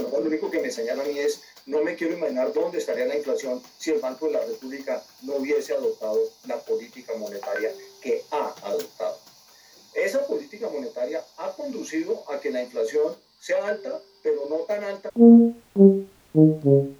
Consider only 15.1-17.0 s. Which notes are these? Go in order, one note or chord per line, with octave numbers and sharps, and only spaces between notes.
A#3
G3
D#3
C#3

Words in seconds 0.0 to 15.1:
lo menos lo único que me señala a mí es, no me quiero imaginar dónde estaría la inflación si el Banco de la República no hubiese adoptado la política monetaria que ha adoptado. esa política monetaria ha conducido a que la inflación sea alta, pero no tan alta